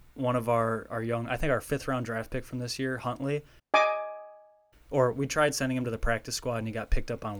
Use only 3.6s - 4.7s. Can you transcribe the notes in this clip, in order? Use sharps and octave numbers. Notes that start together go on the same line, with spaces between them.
D#5 G#5 D6